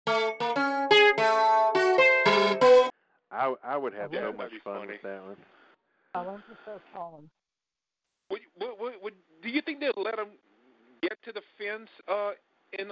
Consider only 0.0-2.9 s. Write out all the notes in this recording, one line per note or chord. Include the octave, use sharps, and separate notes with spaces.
A3
A#3
C#4
G#4
A3
F#4
C5
G3
B3